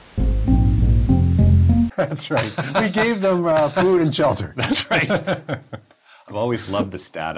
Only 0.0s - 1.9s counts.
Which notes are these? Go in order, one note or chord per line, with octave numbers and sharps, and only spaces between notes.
G#1 G#2
A#1 G#2 C4
A#1 G#2
F1 F2 C3 C4
F1 F2 C3 G#3
A#3